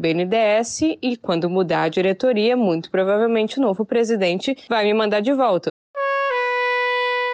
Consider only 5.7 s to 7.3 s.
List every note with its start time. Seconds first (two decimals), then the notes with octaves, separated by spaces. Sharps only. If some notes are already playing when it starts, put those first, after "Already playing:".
5.96 C#5
6.31 B4